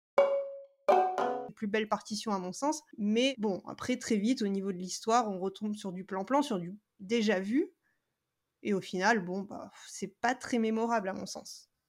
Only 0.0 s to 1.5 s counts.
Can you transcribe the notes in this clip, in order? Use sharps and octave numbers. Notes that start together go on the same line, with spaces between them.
C#5
F#4 G4 D5
C#3 G#3 B3